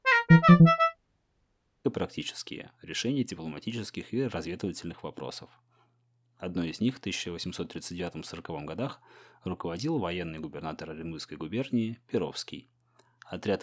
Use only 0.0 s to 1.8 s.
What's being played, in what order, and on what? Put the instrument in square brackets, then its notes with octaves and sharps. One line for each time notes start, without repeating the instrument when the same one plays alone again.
[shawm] C5
A#4
[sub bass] E3 [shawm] A#4
[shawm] E5
[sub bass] F3 [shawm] D5
[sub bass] E3
[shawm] E5
E5